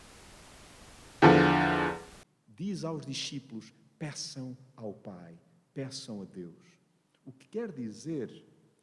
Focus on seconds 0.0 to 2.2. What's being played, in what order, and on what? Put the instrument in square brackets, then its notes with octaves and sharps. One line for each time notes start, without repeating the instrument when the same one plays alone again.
[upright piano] E2 D3 F3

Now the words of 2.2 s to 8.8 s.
diz aos discípulos: peçam ao Pai, peçam a Deus. O que quer dizer